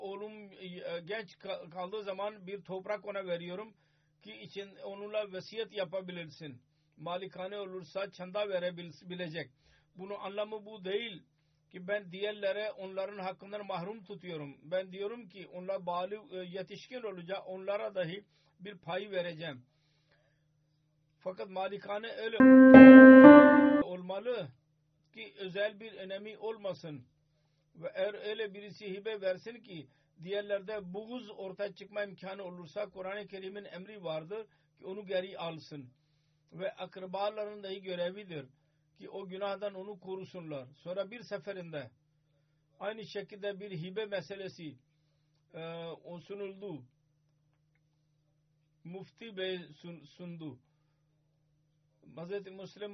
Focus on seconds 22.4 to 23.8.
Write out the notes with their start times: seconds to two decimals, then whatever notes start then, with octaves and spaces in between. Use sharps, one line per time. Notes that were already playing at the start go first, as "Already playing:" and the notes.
Already playing: C4
22.74 C4
23.24 D4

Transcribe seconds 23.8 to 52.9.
olmalı ki özel bir önemi olmasın. Ve eğer öyle birisi hibe versin ki diğerlerde buğuz ortaya çıkma imkanı olursa Kur'an-ı Kerim'in emri vardır ki onu geri alsın. Ve akrabaların dahi görevidir ki o günahdan onu korusunlar. Sonra bir seferinde aynı şekilde bir hibe meselesi e, o sunuldu. Mufti Bey sun, sundu. Hz. Müslim